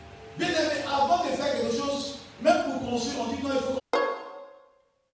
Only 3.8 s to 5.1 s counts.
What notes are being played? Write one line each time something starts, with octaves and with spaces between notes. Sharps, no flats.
C5 C#5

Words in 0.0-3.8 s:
Bien aimé, avant de faire quelque chose, même pour construire, on dit non, il faut